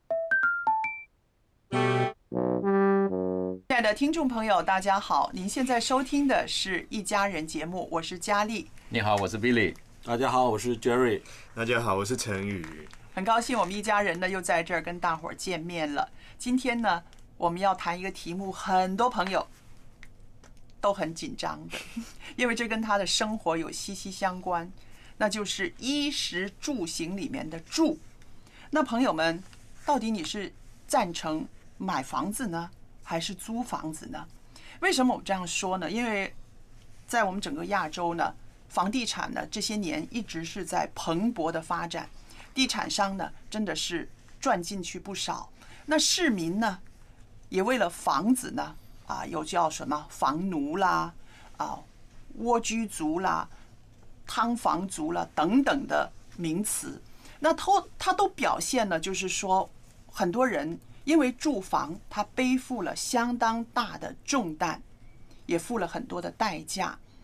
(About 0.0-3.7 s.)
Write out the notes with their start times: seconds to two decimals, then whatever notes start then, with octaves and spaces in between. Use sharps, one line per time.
0.11 E5
0.31 G6
0.43 F6
0.67 A5
0.84 D7
1.72 B2 G3 A3 G4
2.32 B1
2.63 G3
3.10 F#2